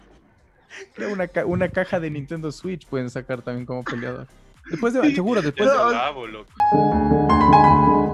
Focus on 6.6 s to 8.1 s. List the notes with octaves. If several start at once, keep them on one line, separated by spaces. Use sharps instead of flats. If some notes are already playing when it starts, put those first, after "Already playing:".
Already playing: G#5
D3 G#3
D2
D3 G#3
D2 C6
B5
D3 G#3 G#5
D2 B5
D3 G#3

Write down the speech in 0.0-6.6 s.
Creo una, ca- una caja de Nintendo Switch pueden sacar también como peleador. Después de, Sí. seguro, después Es de, No, el loco.